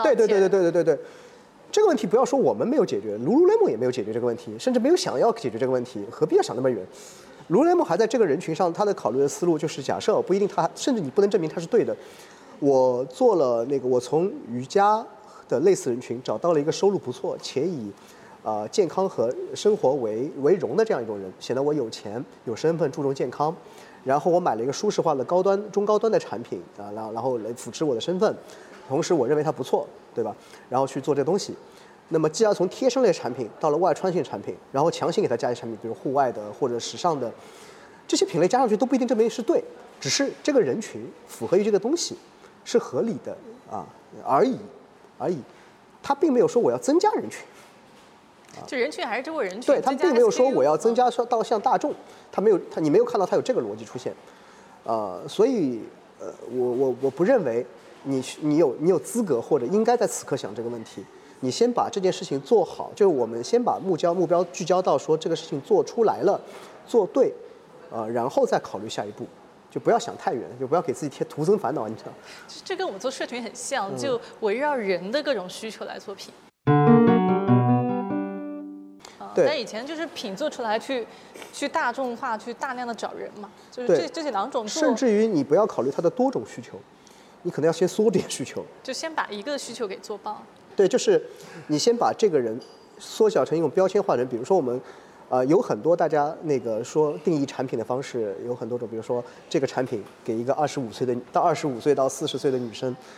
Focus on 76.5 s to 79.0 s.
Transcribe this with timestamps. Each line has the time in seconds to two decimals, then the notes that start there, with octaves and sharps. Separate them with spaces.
76.67 D3
76.87 A#3
77.07 F#3
77.28 G3
77.48 B2
77.68 B3
77.89 G3
78.10 D4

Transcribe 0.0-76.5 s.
对对对对对对对对，这个问题不要说我们没有解决，Lululemon 也没有解决这个问题，甚至没有想要解决这个问题，何必要想那么远？Lululemon 还在这个人群上，他的考虑的思路就是假设不一定他，甚至你不能证明他是对的。我做了那个，我从瑜伽的类似人群找到了一个收入不错且以呃健康和生活为为荣的这样一种人，显得我有钱、有身份、注重健康。然后我买了一个舒适化的高端、中高端的产品啊，然后然后来扶持我的身份，同时我认为它不错，对吧？然后去做这东西。那么既然从贴身类产品到了外穿性产品，然后强行给它加一些产品，比如户外的或者时尚的，这些品类加上去都不一定证明是对，只是这个人群符合于这个东西是合理的啊而已而已。他并没有说我要增加人群，就人群还是这波人群。对他并没有说我要增加说到像大众，他没有他你没有看到他有这个逻辑出现，呃，所以呃我我我不认为你你有你有资格或者应该在此刻想这个问题，你先把这件事情做好，就是我们先把目标目标聚焦到说这个事情做出来了，做对，呃，然后再考虑下一步，就不要想太远，就不要给自己添徒增烦恼，你知道？这跟我们做社群很像，就围绕人的各种需求来做品。